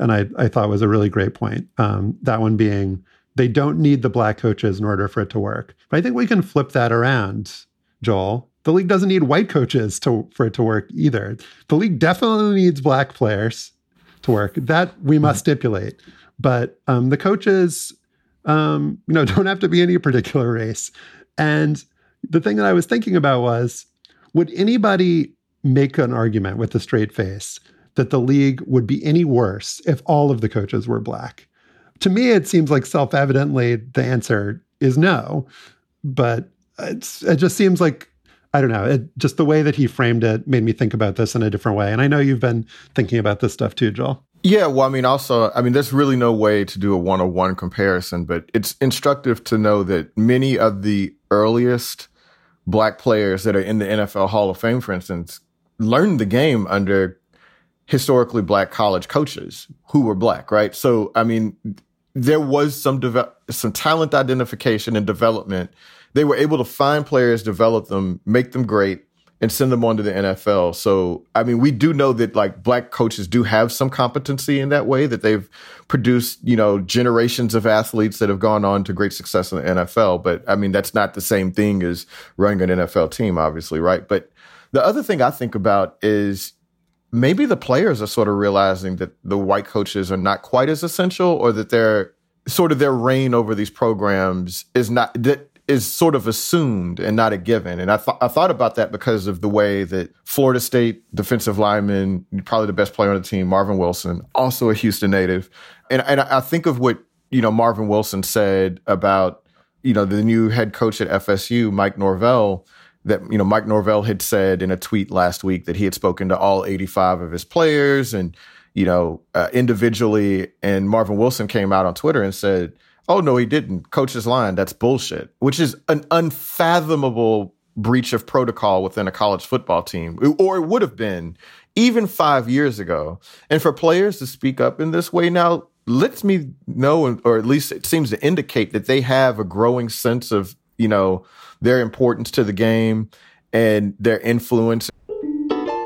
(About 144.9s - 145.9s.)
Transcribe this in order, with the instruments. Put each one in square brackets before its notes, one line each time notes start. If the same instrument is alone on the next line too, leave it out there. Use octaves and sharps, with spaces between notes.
[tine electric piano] G#4 A4 B4
D4 D#4
[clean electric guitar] B3 F#4 A4
[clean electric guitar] F4 D5 A5 [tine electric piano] A#4